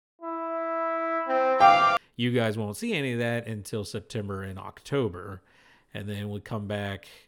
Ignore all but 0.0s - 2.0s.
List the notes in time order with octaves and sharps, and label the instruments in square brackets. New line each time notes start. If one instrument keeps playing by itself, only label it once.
[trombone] E4
C4
[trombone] E3 [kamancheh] F5 D6 [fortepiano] G5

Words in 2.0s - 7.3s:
You guys won't see any of that until September and October. And then we come back